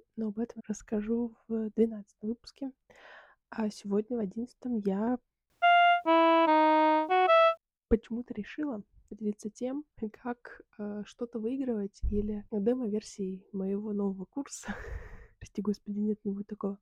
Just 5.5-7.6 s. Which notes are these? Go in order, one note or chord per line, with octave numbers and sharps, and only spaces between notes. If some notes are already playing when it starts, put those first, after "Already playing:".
F5
E4
D#4
F#4
E5